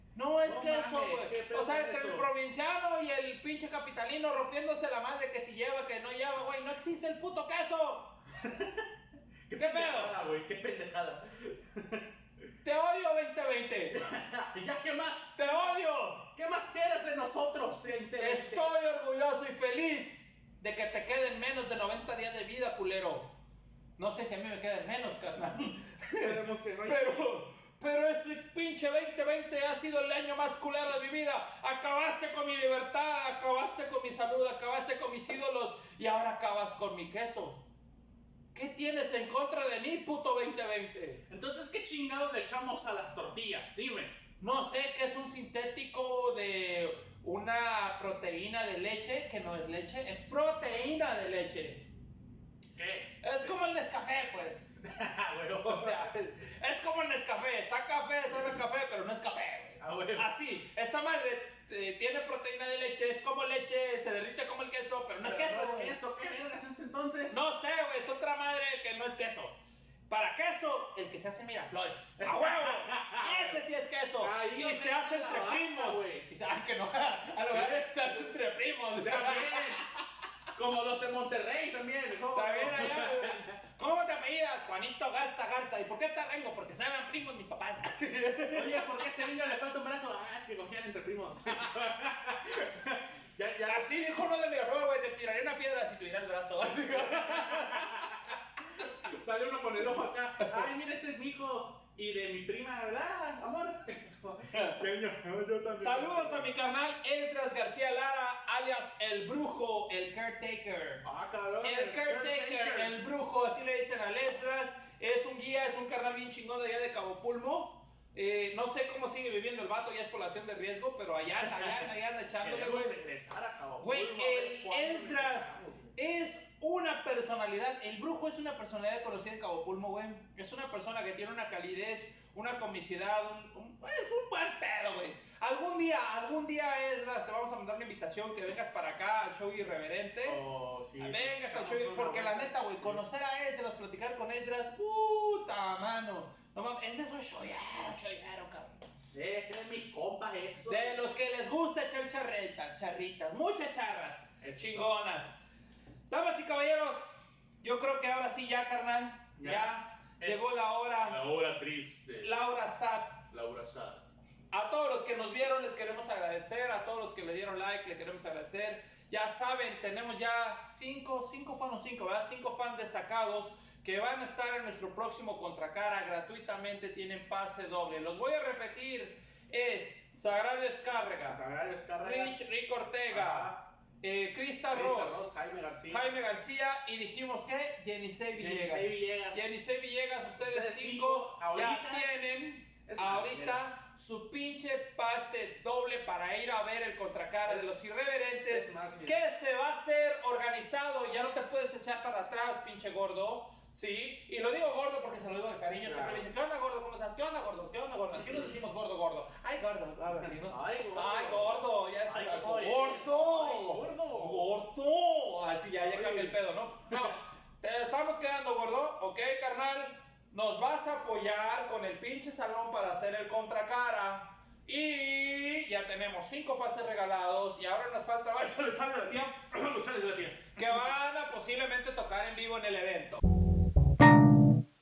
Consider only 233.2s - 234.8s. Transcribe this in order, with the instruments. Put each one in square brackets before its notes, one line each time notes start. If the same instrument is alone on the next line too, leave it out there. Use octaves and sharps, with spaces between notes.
[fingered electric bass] F#1 E2 F#3
B1 E2 C#3
[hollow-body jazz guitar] C#2 D4 A#5 [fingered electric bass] B2 D#3 A3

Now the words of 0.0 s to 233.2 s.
No es No queso, güey. ¿qué pedo O sea, entre el provinciano y el pinche capitalino rompiéndose la madre que si lleva, que no lleva, güey. No existe el puto queso. ¿Qué, ¿Qué pendejada, güey? ¿Qué pendejada? Te odio 2020. ¿Ya qué más? Te odio. ¿Qué más quieres de nosotros, 2020? Estoy orgulloso y feliz de que te queden menos de 90 días de vida, culero. No sé si a mí me queden menos, carnal. Esperemos que no. Pero, pero ese pinche 2020 ha sido el año más culero de mi vida. Acabaste con mi libertad, acabaste con mi salud, acabaste con mis ídolos y ahora acabas con mi queso. ¿Qué tienes en contra de mí, puto 2020? Entonces, ¿qué chingados le echamos a las tortillas? Dime. No sé qué es un sintético de una proteína de leche, que no es leche, es proteína de leche. ¿Qué? Es como el Nescafé, pues. Ah. O sea, es como el Nescafé. Está café, sabe café, pero no es café. Ah. Así, esta madre eh, tiene proteína de leche, es como leche, se derrite como el queso, pero no es queso. no es queso. ¿Qué vergas es entonces? No sé, güey, es otra madre que no es queso. Para queso, el que se hace Miraflores. ¡A huevo! Este sí es queso. Ahí y se se hace entre vaca, primos. güey. Y saben que no, a lugar de se hace entre primos. También. Como los de Monterrey también. También allá, güey. ¿Cómo te apellidas? Juanito Garza Garza. ¿Y por qué te rengo? Porque se eran primos mis papás. Oye, ¿por qué a ese niño le falta un brazo? Ah, es que cogían entre primos. ya, ya. Así dijo uno de Miraflores, güey, te tiraría una piedra si tuviera el brazo. Sale uno con el ojo acá. Ay, mira, ese es mi hijo. Y de mi prima, ¿verdad, amor? yo también. Saludos a mi canal Esdras García Lara, alias El Brujo, el Caretaker. Ah, cabrón. El Caretaker, el Brujo, así le dicen al Esdras. Es un guía, es un carnal bien chingón de allá de Cabo Pulmo. Eh, no sé cómo sigue viviendo el vato, ya es población de riesgo, pero allá anda, allá anda, allá anda echándole, güey. regresar a Cabo Güey, a el es una personalidad, el brujo es una personalidad conocida en Cabo Pulmo, güey. Es una persona que tiene una calidez, una comicidad, un, un- es un buen pedo, güey. Algún día, algún día, Esdras, te vamos a mandar una invitación que vengas para acá al show irreverente. Oh, sí. Vengas al show, porque la neta, güey, conocer a Esdras, platicar con Esdras, puta mano. No mames, ese es un shoyero, shoyero, cabrón. Eh, es mi compa eso. De los que les gusta echar charretas, charritas, muchas charras, Eso. chingonas. Damas y caballeros, yo creo que ahora sí ya, carnal, ya, Es llegó la hora, La hora triste. la hora SAT. Laura Sad. A todos los que nos vieron les queremos agradecer, a todos los que le dieron like les queremos agradecer. Ya saben, tenemos ya cinco, cinco fans, cinco, ¿verdad? Cinco fans destacados que van a estar en nuestro próximo Contracara gratuitamente, tienen pase doble. Los voy a repetir, es Sagrario Descárrega, Sagrario Escarrera. Rich Rick Ortega, Ajá. Eh, Krista Ross, Ross, Jaime García. Jaime García y dijimos que Yenisei Villegas. Yenisei Villegas. Yenisei Villegas, ustedes, Ustedes cinco, ya tienen ahorita su pinche pase doble para ir a ver el contracara de los irreverentes que se va a hacer organizado. Ya no te puedes echar para atrás, pinche gordo. Sí, y lo digo gordo porque se lo digo de cariño. Claro. Siempre me dicen, ¿qué onda gordo? ¿Cómo estás? ¿Qué onda gordo? ¿Qué onda gordo? Así nos decimos gordo, gordo. Ay, gordo. Ahora sí, ¿no? Ay, gordo. Ay, gordo. Ya Ay, está. gordo. Gordo. Ay, gordo. Gordo. Así ya, ya Ay. cambia el pedo, ¿no? No, te estamos quedando gordo, ¿ok, carnal? Nos vas a apoyar con el pinche salón para hacer el contracara. Y ya tenemos cinco pases regalados y ahora nos falta varios luchadores de la tía Luchales de la tía. que van a posiblemente tocar en vivo en el evento.